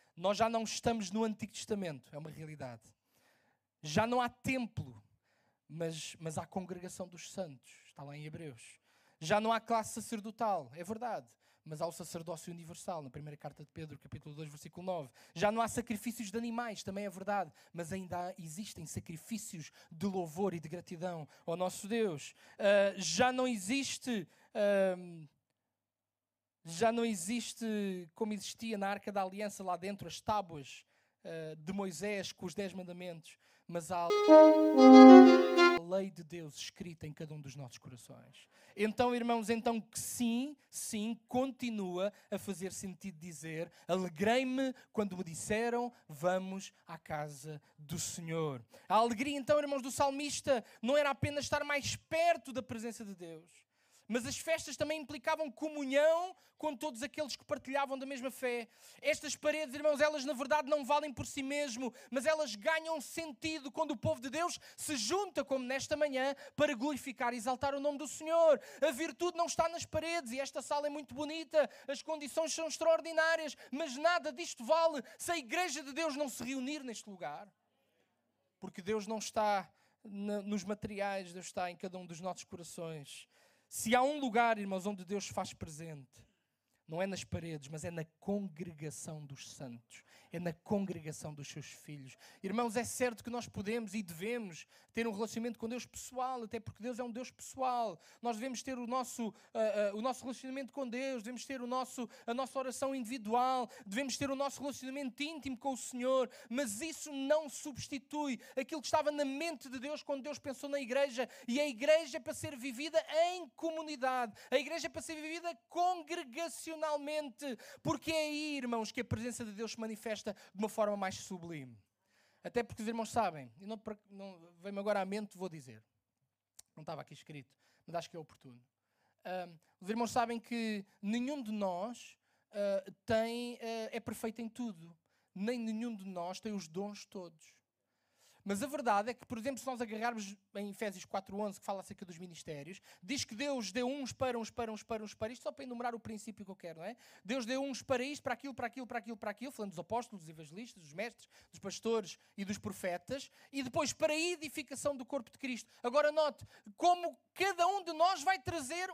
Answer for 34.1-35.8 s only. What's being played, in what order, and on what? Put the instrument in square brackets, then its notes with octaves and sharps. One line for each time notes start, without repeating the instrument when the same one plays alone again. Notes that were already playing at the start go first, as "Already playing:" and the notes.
Already playing: [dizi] G#4
[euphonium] D#4
[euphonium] C4 [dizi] G#4
[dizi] G#4
F#4
F4
F4